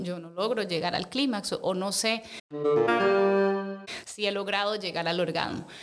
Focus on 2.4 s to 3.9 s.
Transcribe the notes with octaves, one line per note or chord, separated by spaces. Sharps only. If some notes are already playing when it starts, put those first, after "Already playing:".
D3
D3
A#2
A#3
G3